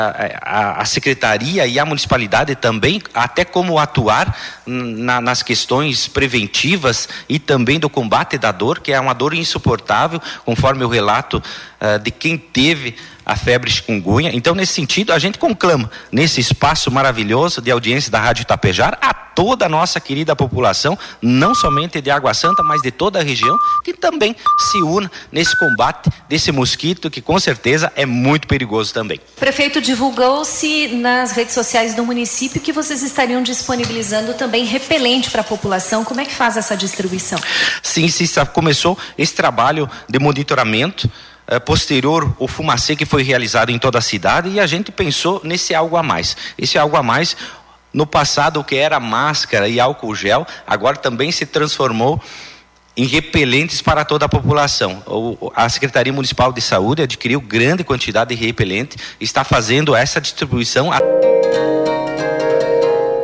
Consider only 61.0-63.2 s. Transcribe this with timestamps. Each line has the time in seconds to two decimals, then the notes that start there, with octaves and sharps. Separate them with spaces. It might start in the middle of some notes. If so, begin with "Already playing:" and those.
Already playing: D#3 F#3 C4 D#4
61.22 A#3
61.43 G#4
61.52 C#3 D#4 F#4
61.85 A#3 F#4 A#4
62.07 A#4
62.17 D#3 G#4 C5
62.39 A#4 C#5
62.50 C3
62.60 F#4 A#4
62.81 C3 F4 G#4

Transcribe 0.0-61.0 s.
a, a, secretaria e a municipalidade também até como atuar na, nas questões preventivas e também do combate da dor que é uma dor insuportável conforme o relato uh, de quem teve a febre chikungunya. Então, nesse sentido, a gente conclama, nesse espaço maravilhoso de audiência da Rádio Tapejar, a toda a nossa querida população, não somente de Água Santa, mas de toda a região, que também se una nesse combate desse mosquito, que com certeza é muito perigoso também. Prefeito, divulgou-se nas redes sociais do município que vocês estariam disponibilizando também repelente para a população. Como é que faz essa distribuição? Sim, sim, começou esse trabalho de monitoramento eh, posterior o fumacê que foi realizado em toda a cidade e a gente pensou nesse algo a mais. Esse algo a mais, no passado, o que era máscara e álcool gel, agora também se transformou em repelentes para toda a população. A Secretaria Municipal de Saúde adquiriu grande quantidade de repelente, está fazendo essa distribuição a